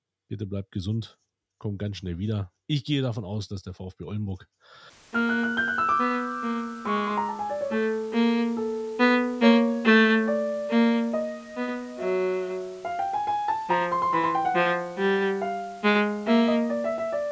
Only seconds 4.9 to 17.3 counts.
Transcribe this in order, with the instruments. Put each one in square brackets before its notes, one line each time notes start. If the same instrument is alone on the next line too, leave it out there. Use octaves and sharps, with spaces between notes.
[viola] A#3 [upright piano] F6
[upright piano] F#6
F#6
G6
F#6
E6
D6
[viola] B3
A#3
[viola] G#3 [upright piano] C#6
[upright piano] C#6
C6
A#5
A5
G#5
D5
C#5
[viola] A3 [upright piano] A4
[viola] A#3
[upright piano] A4
[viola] B3
[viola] A#3 [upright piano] C#5
[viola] A3
[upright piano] D5
[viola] A#3
[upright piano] D#5
[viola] B3
[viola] F#3 [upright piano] E5
[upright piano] F5
G5
G#5
G#5
A5
[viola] F3 [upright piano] A#5
[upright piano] C6
C6
[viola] E3 [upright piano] B5
[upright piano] C6
G5
F#5
[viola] F3
G3
[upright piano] F5
[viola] G#3
[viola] A#3 [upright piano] E5
[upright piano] D#5
D5
E5
E5
D5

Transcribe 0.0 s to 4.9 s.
bitte bleibt gesund, kommt ganz schnell wieder. Ich gehe davon aus, dass der VfB Oldenburg